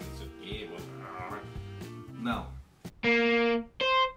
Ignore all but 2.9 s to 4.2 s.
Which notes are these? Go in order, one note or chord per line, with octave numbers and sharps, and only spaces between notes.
A#3
C5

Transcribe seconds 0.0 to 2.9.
não sei o quê. Não.